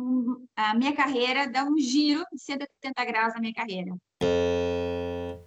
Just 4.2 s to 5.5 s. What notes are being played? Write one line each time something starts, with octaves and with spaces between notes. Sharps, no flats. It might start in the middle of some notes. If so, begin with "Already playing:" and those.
F2